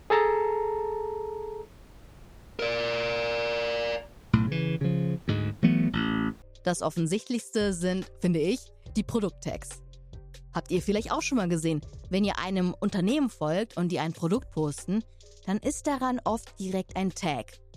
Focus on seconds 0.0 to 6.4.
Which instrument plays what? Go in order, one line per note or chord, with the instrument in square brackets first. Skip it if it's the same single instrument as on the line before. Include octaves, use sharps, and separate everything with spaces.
[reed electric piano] G#4 A4 A5 A#5
[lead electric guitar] A#4 D5
[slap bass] B1 A2
C#3 E3
C#3 F3
D2 G#2 G#3
E3 F#3 A3 B3
A1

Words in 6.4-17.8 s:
Das offensichtlichste sind, finde ich, die Produkttags. Habt ihr vielleicht auch schon mal gesehen, wenn ihr einem Unternehmen folgt und die ein Produkt posten, dann ist daran oft direkt ein Tag.